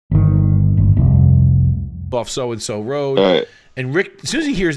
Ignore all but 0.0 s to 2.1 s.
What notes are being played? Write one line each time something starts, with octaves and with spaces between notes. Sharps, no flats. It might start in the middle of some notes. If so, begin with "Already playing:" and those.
G1 D#3
G1
F1 C2